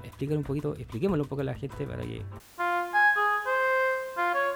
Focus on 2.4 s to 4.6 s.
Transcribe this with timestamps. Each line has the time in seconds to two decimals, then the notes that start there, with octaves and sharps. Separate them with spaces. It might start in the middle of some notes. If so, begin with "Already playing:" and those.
2.59 F4
2.94 G#5
3.16 G#4
3.46 C5
4.17 F4
4.34 C#5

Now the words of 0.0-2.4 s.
Explícalo un poquito, expliquémoslo un poco a la gente para que